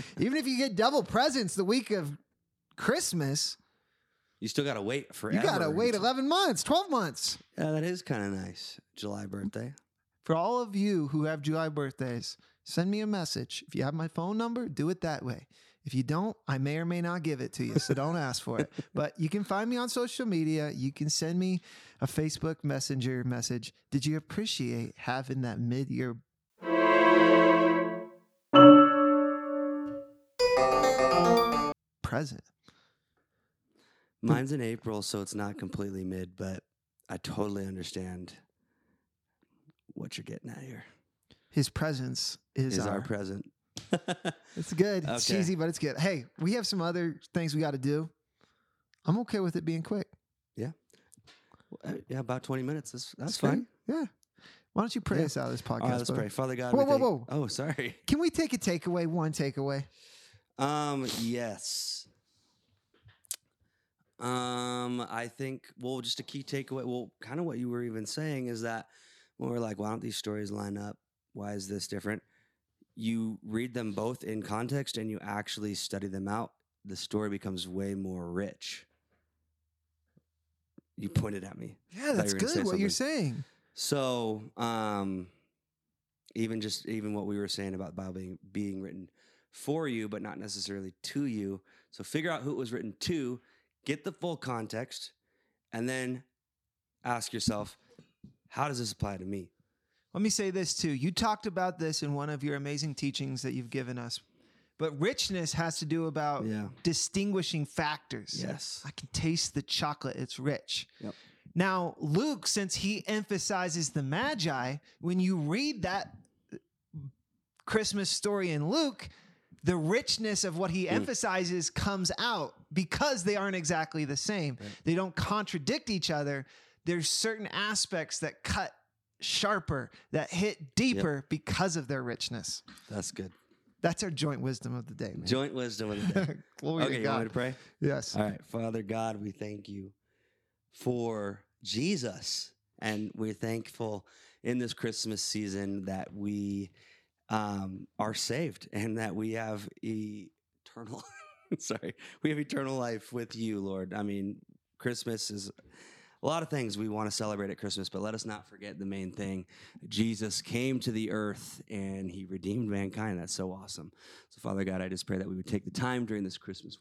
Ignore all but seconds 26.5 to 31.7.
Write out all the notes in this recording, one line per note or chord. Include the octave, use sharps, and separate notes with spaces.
F3 A3 E4 C5 C#5 B5
D4 C#5 E6 F#7
B4
C3
D3
C4
C3
F3
A#3
D6
D3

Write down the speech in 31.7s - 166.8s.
present? Mine's in April, so it's not completely mid, but I totally understand what you're getting at here. His presence is, Is our, our present. It's good. It's Okay. cheesy, but it's good. Hey, we have some other things we got to do. I'm okay with it being quick. Yeah. Yeah, about 20 minutes. That's, that's Okay? fine. Yeah. Why don't you pray Yeah. us out of this podcast? All right, let's pray. Father God. Whoa, whoa, whoa. Oh, sorry. Can we take a takeaway? One takeaway. Um, yes. Um, I think well, just a key takeaway. Well, kind of what you were even saying is that when we're like, why don't these stories line up? Why is this different? You read them both in context and you actually study them out. The story becomes way more rich. You pointed at me. Yeah, that's you were gonna good. What you're saying. So, um, even just even what we were saying about the Bible being being written for you, but not necessarily to you. So figure out who it was written to, get the full context, and then ask yourself, how does this apply to me? Let me say this too. You talked about this in one of your amazing teachings that you've given us. But richness has to do about Yeah. distinguishing factors. Yes. I can taste the chocolate. It's rich. Yep. Now, Luke, since he emphasizes the Magi, when you read that Christmas story in Luke, the richness of what he emphasizes comes out because they aren't exactly the same. They don't contradict each other. There's certain aspects that cut sharper, that hit deeper because of their richness. That's good. That's our joint wisdom of the day, man. Joint wisdom of the day. Glory okay, to you want me to pray? Yes. All right, Father God, we thank you for Jesus. And we're thankful in this Christmas season that we um, are saved and that we have eternal, sorry, we have eternal life with you, Lord. I mean, Christmas is a lot of things we want to celebrate at Christmas, but let us not forget the main thing. Jesus came to the earth and he redeemed mankind. That's so awesome. So, Father God, I just pray that we would take the time during this Christmas